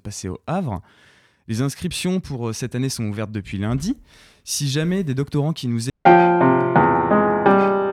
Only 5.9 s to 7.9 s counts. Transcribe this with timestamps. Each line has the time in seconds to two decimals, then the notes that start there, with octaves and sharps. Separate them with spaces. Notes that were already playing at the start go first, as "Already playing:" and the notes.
6.05 F3 F5 G5
6.41 C3
6.76 E2
7.11 G#3
7.46 G3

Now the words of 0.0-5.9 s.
passait au Havre. Les inscriptions pour euh, cette année sont ouvertes depuis lundi. Si jamais des doctorants qui nous